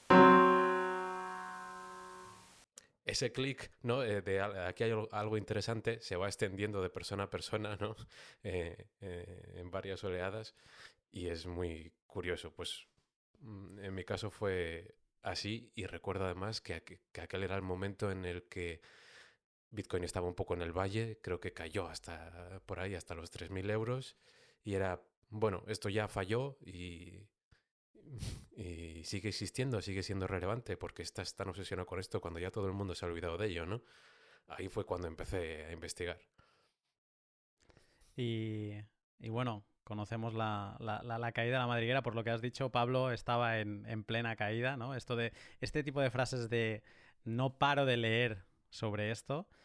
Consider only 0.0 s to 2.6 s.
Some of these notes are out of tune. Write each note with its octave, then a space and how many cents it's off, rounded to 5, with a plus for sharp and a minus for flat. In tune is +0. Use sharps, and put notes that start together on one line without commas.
F#3 +0 C4 +0